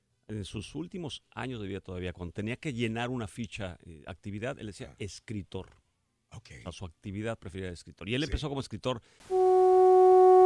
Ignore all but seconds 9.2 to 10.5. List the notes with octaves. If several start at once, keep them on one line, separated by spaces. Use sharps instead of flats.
F#4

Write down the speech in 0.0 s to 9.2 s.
en sus últimos años de vida todavía, cuando tenía que llenar una ficha, eh, actividad, él decía escritor. Ah. Ok. A su actividad preferida de escritor. Y él empezó como escritor